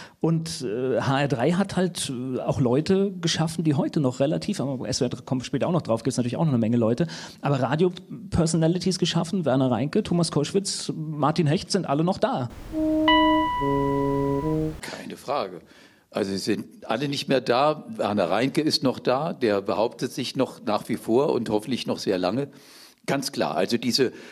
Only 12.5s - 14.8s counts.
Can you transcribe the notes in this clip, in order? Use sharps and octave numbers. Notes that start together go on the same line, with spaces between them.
D#4
B5
C#3
D#3